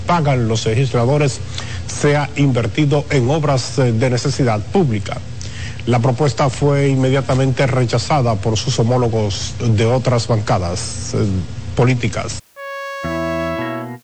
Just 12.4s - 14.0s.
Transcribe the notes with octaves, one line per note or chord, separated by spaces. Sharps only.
C#5
E2 E4 E5
B2 A#3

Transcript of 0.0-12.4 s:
pagan los legisladores sea invertido en obras eh, de necesidad pública. La propuesta fue inmediatamente rechazada por sus homólogos de otras bancadas eh, políticas.